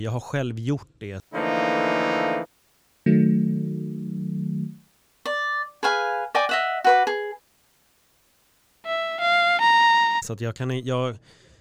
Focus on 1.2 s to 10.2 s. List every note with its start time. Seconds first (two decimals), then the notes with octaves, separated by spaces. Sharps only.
1.34 D3 E3 F3 A3 A#3 D#4
3.06 D#3 F#3 A3
5.26 D5
5.83 G#4 B4 F5 G#5
6.35 D5 D#5 G5 G#5
6.49 D#5 E5 F#5
6.84 F#4 B4 D6
7.07 G#4
8.86 E5
9.21 F5
9.61 A#5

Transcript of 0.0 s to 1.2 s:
Jag har själv gjort det.